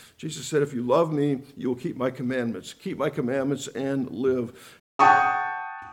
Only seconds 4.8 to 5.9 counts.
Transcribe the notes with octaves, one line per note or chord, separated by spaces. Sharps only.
F#5 G5 A5 C#6 D#6